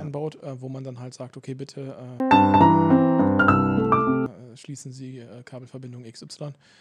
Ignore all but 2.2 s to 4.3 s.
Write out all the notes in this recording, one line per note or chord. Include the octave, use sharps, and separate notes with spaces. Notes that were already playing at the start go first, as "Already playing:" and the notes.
Already playing: C4
G2 A5
A5
E3 A#5
C4
G2
F6
C2 E6
A3
D6
C3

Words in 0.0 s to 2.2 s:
anbaut, äh, wo man dann halt sagt, okay, bitte